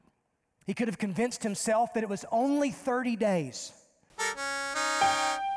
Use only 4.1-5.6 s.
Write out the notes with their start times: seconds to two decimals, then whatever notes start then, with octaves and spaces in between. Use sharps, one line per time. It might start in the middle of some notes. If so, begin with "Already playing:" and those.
4.19 G3 A4 A#4
4.35 C#4
4.75 C#4 D#4
5.01 G5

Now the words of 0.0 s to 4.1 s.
He could have convinced himself that it was only 30 days.